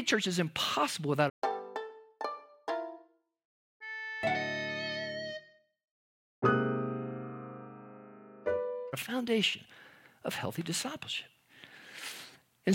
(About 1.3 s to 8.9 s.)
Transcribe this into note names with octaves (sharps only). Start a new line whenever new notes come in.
G3 B3 A4
A4
D5 A5
E4 F4 A#4
A4
A2 D3 F#3 E5 F#5
D#5
G#2 C3 A#3 D#6 F#6
B4 D5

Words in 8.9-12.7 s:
a foundation of healthy discipleship. And